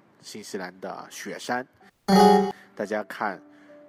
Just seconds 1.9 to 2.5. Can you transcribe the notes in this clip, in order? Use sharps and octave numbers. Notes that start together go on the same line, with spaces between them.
F#3 G3 F#4 G#4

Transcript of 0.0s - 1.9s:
新西兰的雪山。